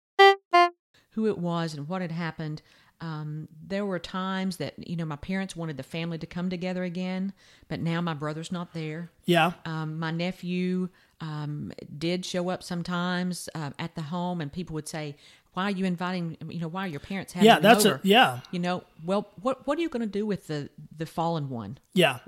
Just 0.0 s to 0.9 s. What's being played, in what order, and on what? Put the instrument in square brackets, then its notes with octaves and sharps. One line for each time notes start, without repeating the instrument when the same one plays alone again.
[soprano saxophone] G4
F4